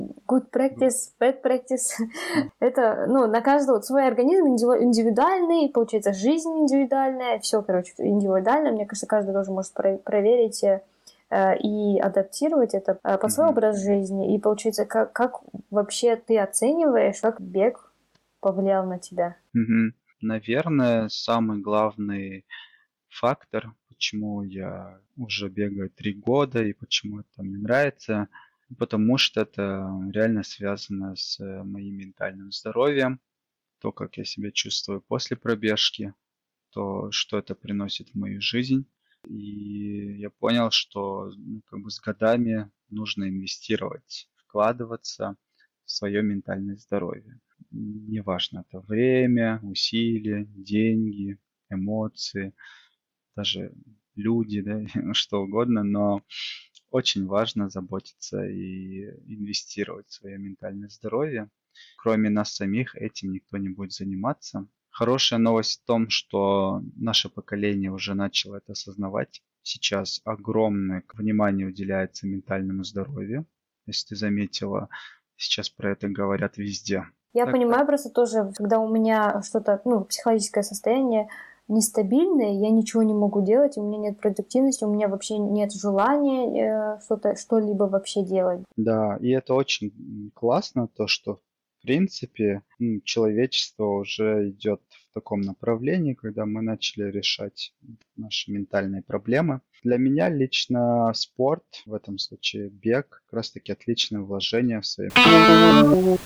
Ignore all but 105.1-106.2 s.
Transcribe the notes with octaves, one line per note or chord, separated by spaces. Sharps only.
B3
E3 A3 E4
E3 E4
D3 D4
F#3